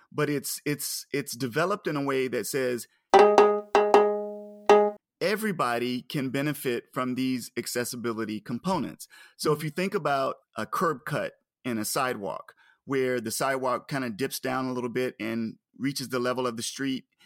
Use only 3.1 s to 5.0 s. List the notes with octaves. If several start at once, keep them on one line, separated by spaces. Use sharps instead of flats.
G3
G#3
G#3
G#3
G#3
G#3